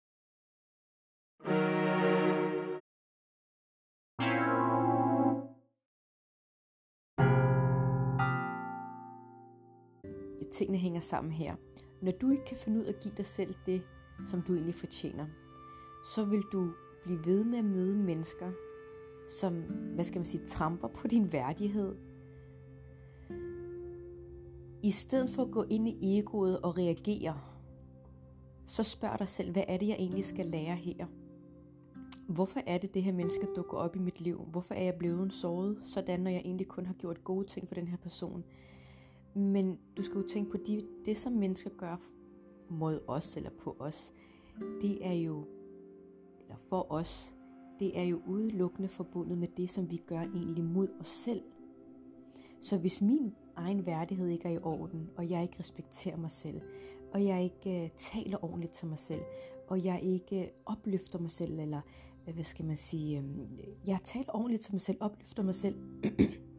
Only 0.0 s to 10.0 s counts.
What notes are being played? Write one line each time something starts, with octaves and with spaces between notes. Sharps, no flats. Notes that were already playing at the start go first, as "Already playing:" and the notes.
D#3 F#3 A#4
A#2 C4 C#4 E4
A#1 C3 F5 B5 G#6 D7
G5 A5 D6 D#6 F6 B6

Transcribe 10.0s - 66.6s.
tingene hænger sammen her. Når du ikke kan finde ud af at give dig selv det, som du egentlig fortjener, så vil du blive ved med at møde mennesker, som, hvad skal man sige, tramper på din værdighed. I stedet for at gå ind i egoet og reagere, så spørg dig selv, hvad er det, jeg egentlig skal lære her? hvorfor er det, det her menneske dukker op i mit liv? Hvorfor er jeg blevet såret sådan, når jeg egentlig kun har gjort gode ting for den her person? Men du skal jo tænke på, de, det som mennesker gør mod os eller på os, det er jo, eller for os, det er jo udelukkende forbundet med det, som vi gør egentlig mod os selv. Så hvis min egen værdighed ikke er i orden, og jeg ikke respekterer mig selv, og jeg ikke øh, taler ordentligt til mig selv, og jeg ikke opløfter mig selv, eller øh, hvad skal man sige, øhm, jeg taler ordentligt til mig selv, opløfter mig selv,